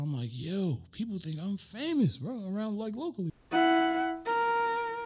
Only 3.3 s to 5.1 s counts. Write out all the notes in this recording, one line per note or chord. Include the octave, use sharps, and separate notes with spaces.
E4 F#5
A#4